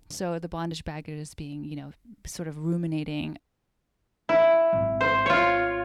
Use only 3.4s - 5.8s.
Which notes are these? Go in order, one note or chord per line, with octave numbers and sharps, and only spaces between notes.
E4
G#1
C5
F4 C#5